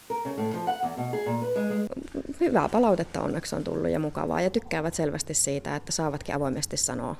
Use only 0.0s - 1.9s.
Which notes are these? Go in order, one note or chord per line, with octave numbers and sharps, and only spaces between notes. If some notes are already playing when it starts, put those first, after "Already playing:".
A#4
C#3
A2
F3
F#5
E2
B2
G#4
A#2
B4
G#3
G#3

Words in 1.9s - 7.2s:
hyvää palautetta onneksi on tullut ja mukavaa ja tykkäävät selvästi siitä, että saavatkin avoimesti sanoa